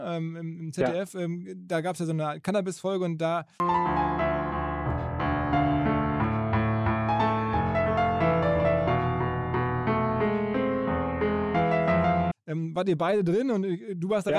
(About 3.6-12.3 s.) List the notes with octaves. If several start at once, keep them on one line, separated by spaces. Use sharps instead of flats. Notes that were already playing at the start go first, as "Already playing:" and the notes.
Already playing: F3 C6
A5
B5
D2
G#5
D2 E5
D2
E1
D2
D3 F5
A3
A2
A2
A2
G#5
A3 A5
F1 G#5
E5
A3
F5
E3 E5
D5
F1
D5
E5
B2 F5
B2
B2
A3
G#3
C4
E2
G#3
E3 F5
E5
F2 E5
F5